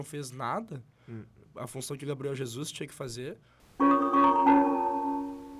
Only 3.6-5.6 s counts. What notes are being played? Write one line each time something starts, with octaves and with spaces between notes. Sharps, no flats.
C#4 F4 A#4 C#5 C#6
D#6
D#6
C#4 F4 A#4 C#5 C#6
A#5
A#5
C#4 F4 A#4 C#5 A5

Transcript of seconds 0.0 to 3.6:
fez nada. Hum. A função que o Gabriel Jesus tinha que fazer,